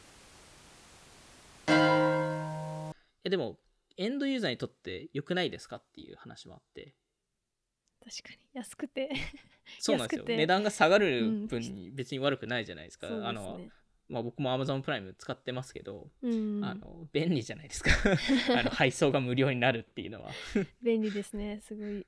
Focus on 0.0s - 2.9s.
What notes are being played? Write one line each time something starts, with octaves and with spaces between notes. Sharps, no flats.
D#3 C5 F5 B5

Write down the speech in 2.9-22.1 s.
いやでも、エンドユーザーにとって良くないですかっていう話もあって。確かに。安くて。そうなんですよ。値段が下がる分に別に悪くないじゃないですか。そうあの、ですね。まあ僕も Amazon プライム使ってますけど、うん。あの、便利じゃないですか。あの、配送が無料になるっていうのは。便利ですね。すごい。